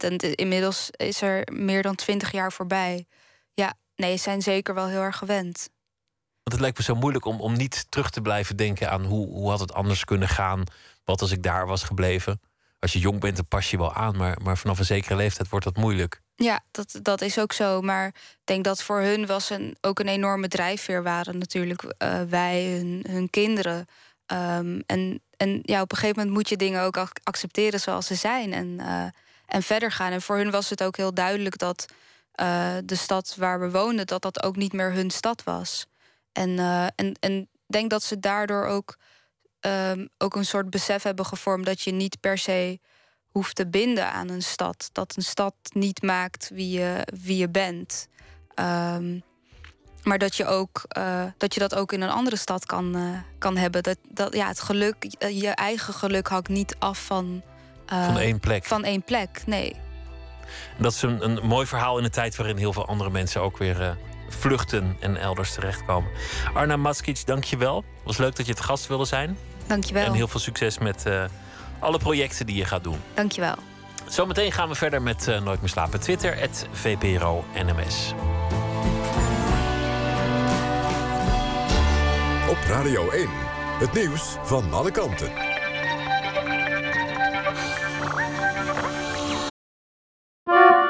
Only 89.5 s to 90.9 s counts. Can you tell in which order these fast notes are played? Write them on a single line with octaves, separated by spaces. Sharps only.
F4 D5 F#4